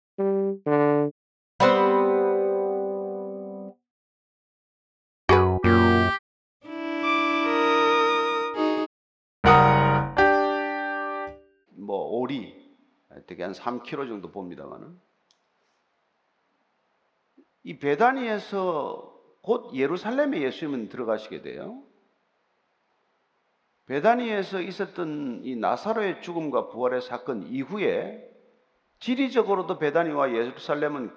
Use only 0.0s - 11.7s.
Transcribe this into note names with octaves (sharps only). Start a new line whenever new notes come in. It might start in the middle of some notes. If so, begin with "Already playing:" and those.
G3
D3
G3 B3 C4 F#5
F#2 F#4 G#4 B4
F#2 A#2 G4
D4 E4
D6
A#4 D#6
D#4 F#4 G#4
F#1 G3 A#4 F#5 A#5 D#6
D4 G4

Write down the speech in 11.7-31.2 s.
뭐 오리, 되게 한 3km 정도 봅니다만은 이 베다니에서 곧 예루살렘에 예수님은 들어가시게 돼요. 베다니에서 있었던 이 나사로의 죽음과 부활의 사건 이후에 지리적으로도 베다니와 예루살렘은